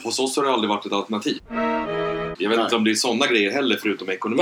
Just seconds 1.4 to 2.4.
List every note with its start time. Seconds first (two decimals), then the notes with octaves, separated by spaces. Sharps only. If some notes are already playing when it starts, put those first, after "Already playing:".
1.51 A#3 D#4 A#4 C#5 E5
1.87 E3 A#3 E4 G#4 D#5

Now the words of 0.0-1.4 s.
Hos oss har det aldrig varit ett alternativ.